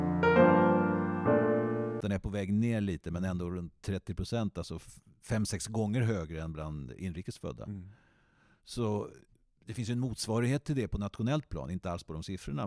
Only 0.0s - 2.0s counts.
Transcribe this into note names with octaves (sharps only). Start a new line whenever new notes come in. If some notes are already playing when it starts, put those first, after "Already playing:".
Already playing: F2 D3 F3
A#4
G2 F3 A#3 C5
A#2 A3 D4